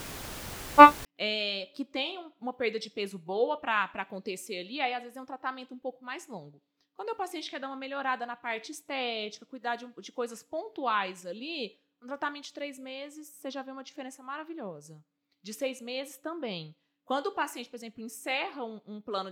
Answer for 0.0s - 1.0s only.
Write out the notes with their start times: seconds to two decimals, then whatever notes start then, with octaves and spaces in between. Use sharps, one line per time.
0.79 D4